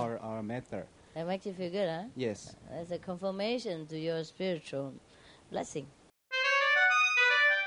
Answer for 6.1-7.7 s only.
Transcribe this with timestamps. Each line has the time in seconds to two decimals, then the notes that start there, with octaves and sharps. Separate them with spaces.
6.32 C5
6.44 C#5
6.60 D5
6.76 F#5
6.90 D#6
7.03 D#6
7.17 B4
7.30 D5
7.50 G5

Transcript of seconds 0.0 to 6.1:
our, our method. that makes you feel good, huh? Yes, That's a confirmation to your spiritual blessing.